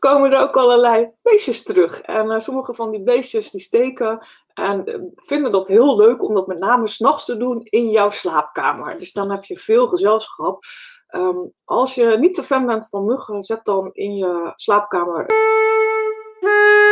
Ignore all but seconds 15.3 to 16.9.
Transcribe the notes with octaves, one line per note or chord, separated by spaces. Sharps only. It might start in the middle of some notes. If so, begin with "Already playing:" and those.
Already playing: A4
F#4
G#4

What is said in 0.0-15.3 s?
komen er ook allerlei beestjes terug. En uh, sommige van die beestjes die steken en uh, vinden dat heel leuk om dat met name s'nachts te doen in jouw slaapkamer. Dus dan heb je veel gezelschap. Um, als je niet te fan bent van muggen, zet dan in je slaapkamer